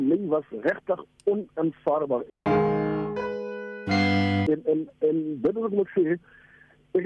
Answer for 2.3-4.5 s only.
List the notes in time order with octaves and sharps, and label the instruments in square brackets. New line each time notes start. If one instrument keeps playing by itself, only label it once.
[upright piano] B1 D#3 F5 [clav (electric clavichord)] G#3
[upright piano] B4 B5
[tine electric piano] G2 F5 C7 [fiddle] B3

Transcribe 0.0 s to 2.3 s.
my was regtig onaanvaarbaar